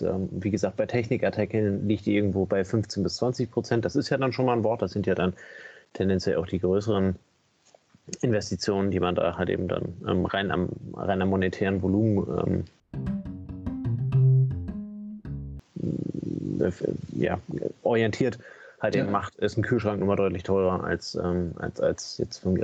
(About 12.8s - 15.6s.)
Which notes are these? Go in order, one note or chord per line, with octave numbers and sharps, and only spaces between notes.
C2
G3
F#2
F#2
C4
A#2
C3
C3
F2
G#3
C#2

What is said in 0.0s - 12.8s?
Ähm, wie gesagt, bei Technikartikeln liegt die irgendwo bei 15 bis 20%. Das ist ja dann schon mal ein Wort. Das sind ja dann tendenziell auch die größeren Investitionen, die man da halt eben dann ähm, rein am rein am monetären Volumen